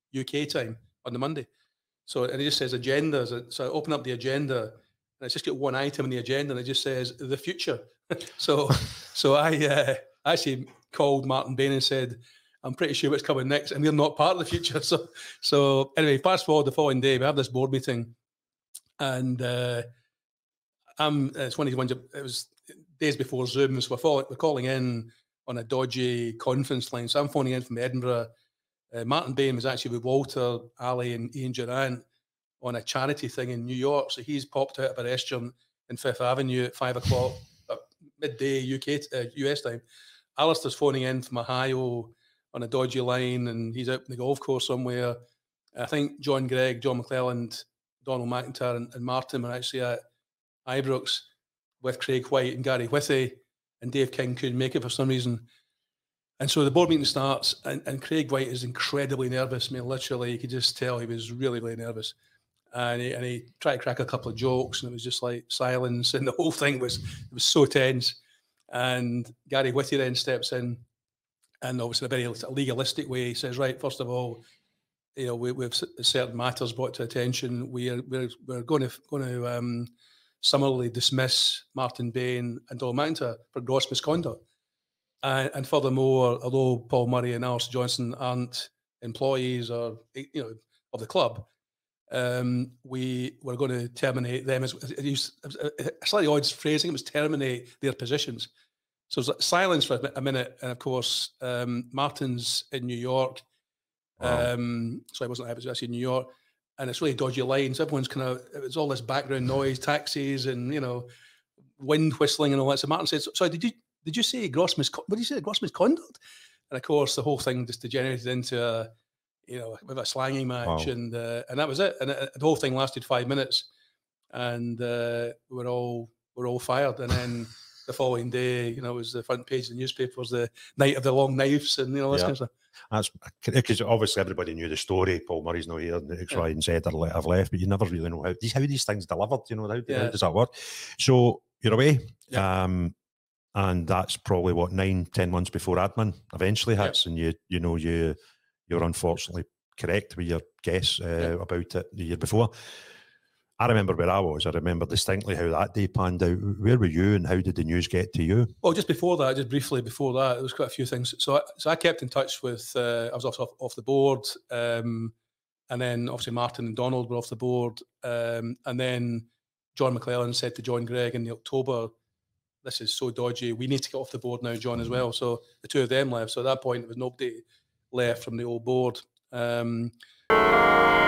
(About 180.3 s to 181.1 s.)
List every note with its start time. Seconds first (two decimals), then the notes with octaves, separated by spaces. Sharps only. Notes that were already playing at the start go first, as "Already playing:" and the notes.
Already playing: F#2 D#3 G#3 A3
180.52 A#3